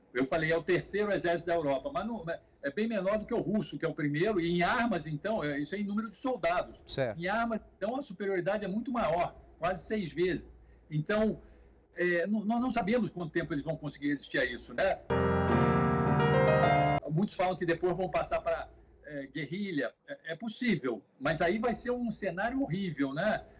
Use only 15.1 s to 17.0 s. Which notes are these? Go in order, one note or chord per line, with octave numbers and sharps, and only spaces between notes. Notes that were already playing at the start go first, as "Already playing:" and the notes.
Already playing: F2 C3 G3 A#4
D2 C3 F3 A#3
D2 C3 G3
A#4
C5
D#5
D2 D3 A3 F5